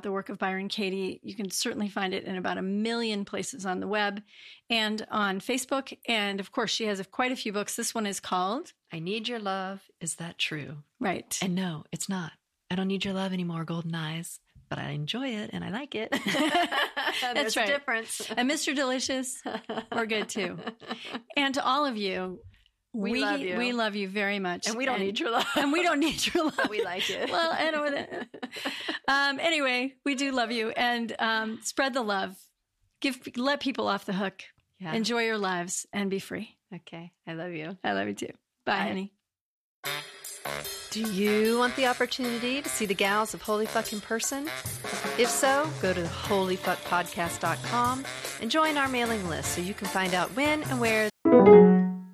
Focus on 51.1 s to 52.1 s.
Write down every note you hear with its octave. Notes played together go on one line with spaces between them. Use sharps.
E4
B3
G3
G#4
F#3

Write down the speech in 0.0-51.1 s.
the work of Byron Katie. You can certainly find it in about a million places on the web and on Facebook. And of course, she has quite a few books. This one is called, I need your love. Is that true? right. And no, it's not. I don't need your love anymore, golden eyes, but I enjoy it and I like it. That's right. a difference. and Mr. Delicious, we're good too. And to all of you, We love you. We love you very much, And we don't need your love. and we don't need your love. we like it. well, don't. Um, anyway, we do love you, and um, spread the love. Give let people off the hook. Yeah. Enjoy your lives and be free. Okay. I love you. I love you too. Bye, honey. Do you want the opportunity to see the gals of Holy Fuck in person? If so, go to holyfuckpodcast.com and join our mailing list so you can find out when and where